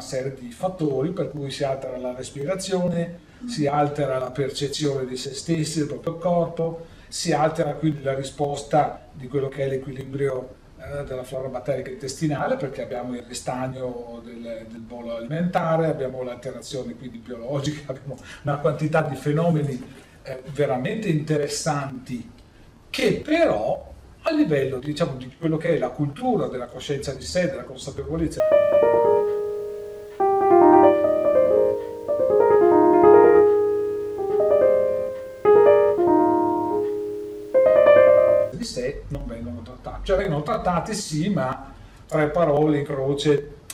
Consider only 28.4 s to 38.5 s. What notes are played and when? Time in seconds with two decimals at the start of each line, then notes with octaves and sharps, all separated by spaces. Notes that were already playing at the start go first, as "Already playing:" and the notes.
Already playing: D#5
28.52 D5
28.72 D5
28.83 A#4
28.94 A#4
29.05 G#4
30.20 G4
30.41 G4
30.50 F4
30.61 D#4
30.73 G4
30.83 D5
31.04 D#5
31.25 D5
31.35 C5
31.46 G#4 C5
31.57 A#4
32.08 D5
32.19 C5
32.30 G#4
32.40 A#4
32.50 G#4
32.61 F4
32.71 D#4
32.82 F4
32.93 F4
33.03 G#4
33.14 A#4
33.24 A#4
33.34 G#4
34.18 G4
34.30 G#4
34.40 D#5
34.51 D5
34.61 C5
35.45 G#4
35.55 A#4
35.66 D5
35.98 F4
36.07 D#4
36.19 F4
36.71 G#4
37.54 C5
37.66 D#5
37.76 D5
37.86 D5
37.96 C5
38.07 D5
38.17 D#5
38.28 D5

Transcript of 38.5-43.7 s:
di sé, non vengono trattati. Cioè vengono trattati sì, ma tre parole in croce,